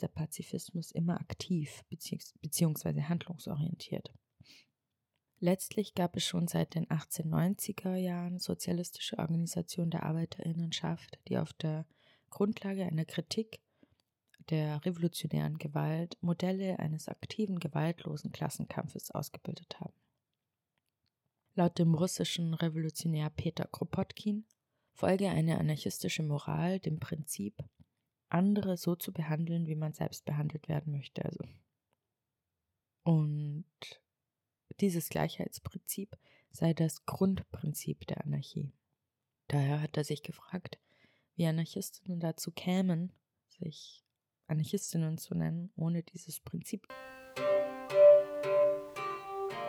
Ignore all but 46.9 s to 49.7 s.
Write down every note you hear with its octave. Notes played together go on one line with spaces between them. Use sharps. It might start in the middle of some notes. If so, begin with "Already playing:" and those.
Already playing: C4
D3 G3 C4
D3 G3 D4
D3 G3
D3 F3 G#3 G4
D3 F3 G#3 A#3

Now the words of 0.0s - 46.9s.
der Pazifismus immer aktiv bzw. handlungsorientiert. Letztlich gab es schon seit den 1890er Jahren sozialistische Organisationen der Arbeiterinnenschaft, die auf der Grundlage einer Kritik der revolutionären Gewalt Modelle eines aktiven, gewaltlosen Klassenkampfes ausgebildet haben. Laut dem russischen Revolutionär Peter Kropotkin folge eine anarchistische Moral dem Prinzip, andere so zu behandeln, wie man selbst behandelt werden möchte. Also. Und dieses Gleichheitsprinzip sei das Grundprinzip der Anarchie. Daher hat er sich gefragt, wie Anarchistinnen dazu kämen, sich Anarchistinnen zu nennen, ohne dieses Prinzip